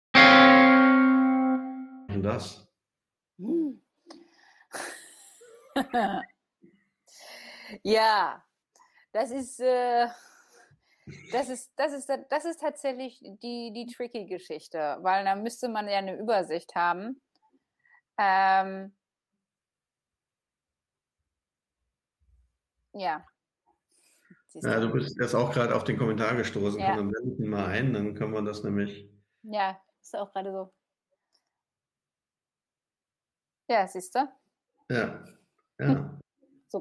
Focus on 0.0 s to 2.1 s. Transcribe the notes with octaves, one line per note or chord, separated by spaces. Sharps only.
C4 C#5 F5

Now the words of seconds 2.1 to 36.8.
ich denn das? Hm. ja, das ist, äh, das ist, das ist, das ist tatsächlich die, die tricky Geschichte, weil da müsste man ja eine Übersicht haben ähm, ja. Ja, du bist jetzt auch gerade auf den Kommentar gestoßen. Ja. Dann blende ich ihn mal ein, dann können wir das nämlich. Ja, ist auch gerade so. Ja, siehst du? Ja. ja. so